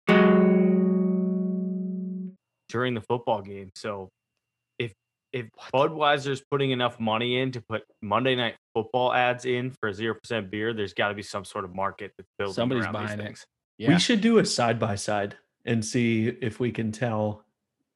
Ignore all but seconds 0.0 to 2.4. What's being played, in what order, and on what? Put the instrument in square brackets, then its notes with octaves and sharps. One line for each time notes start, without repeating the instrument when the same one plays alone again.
[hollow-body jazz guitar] F#3 G#3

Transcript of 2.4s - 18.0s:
during the football game. So if if Budweiser's putting enough money in to put Monday Night Football ads in for a zero percent beer, there's got to be some sort of market that's building. Somebody's around these buying it. things. Yeah. We should do a side by side and see if we can tell